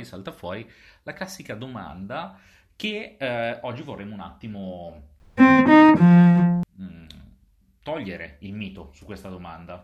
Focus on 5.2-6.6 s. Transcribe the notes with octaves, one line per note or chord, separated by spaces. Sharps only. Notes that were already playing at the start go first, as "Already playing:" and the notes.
C4
D#4
F3